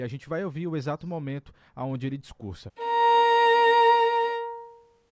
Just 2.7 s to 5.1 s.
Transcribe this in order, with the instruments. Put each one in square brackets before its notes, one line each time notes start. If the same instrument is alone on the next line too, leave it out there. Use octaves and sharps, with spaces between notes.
[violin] A#4 A#5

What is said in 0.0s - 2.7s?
a gente vai ouvir o exato momento aonde ele discursa.